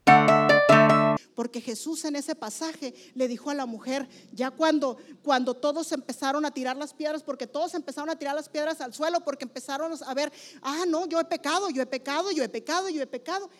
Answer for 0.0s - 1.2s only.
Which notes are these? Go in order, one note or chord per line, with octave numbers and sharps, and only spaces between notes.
D3 A3 F#5
E5
D5
D3 A3 E5
E5